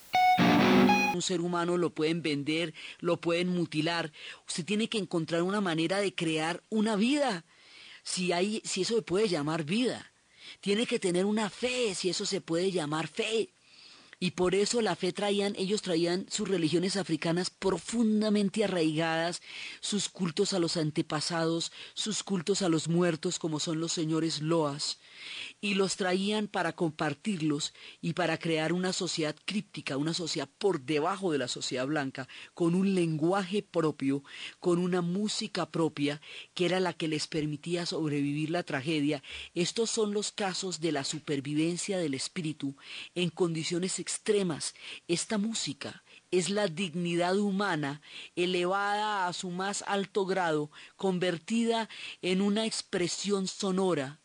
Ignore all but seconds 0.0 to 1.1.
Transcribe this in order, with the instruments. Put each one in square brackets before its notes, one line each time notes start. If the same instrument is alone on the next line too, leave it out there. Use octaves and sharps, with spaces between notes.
[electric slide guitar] F#5
F3 F#3 G#3 A#3 D4
G3 B3 C4 F#4
G#5